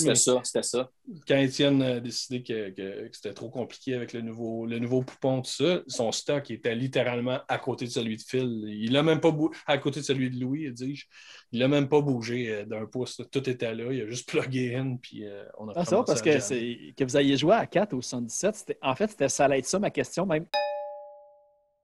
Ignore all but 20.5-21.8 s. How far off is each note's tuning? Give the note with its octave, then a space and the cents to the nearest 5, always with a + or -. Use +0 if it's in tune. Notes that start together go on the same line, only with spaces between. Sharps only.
D5 +0 G#5 +0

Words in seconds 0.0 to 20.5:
C'était ça, c'était ça. Quand Étienne a décidé que, c'était trop compliqué avec le nouveau, le nouveau poupon, tout ça, son stock était littéralement à côté de celui de Phil. Il n'a même pas bougé, à côté de celui de Louis, dis-je. Il n'a même pas bougé euh, d'un pouce. Tout était là. Il a juste plugué in, puis euh, on a ah, ça, parce que, que vous ayez joué à 4 au 77, en fait, ça allait être ça ma question, même